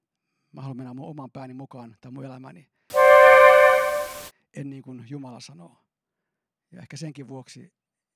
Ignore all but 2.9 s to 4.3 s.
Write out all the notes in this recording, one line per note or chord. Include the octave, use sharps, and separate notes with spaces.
C5 D5 F#5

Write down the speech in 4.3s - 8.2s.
en niin kuin Jumala sanoo. Ja ehkä senkin vuoksi